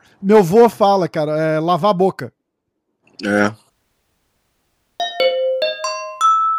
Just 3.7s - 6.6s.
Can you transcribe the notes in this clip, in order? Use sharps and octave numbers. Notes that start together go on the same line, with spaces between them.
F5
C5
D#5
C6
E6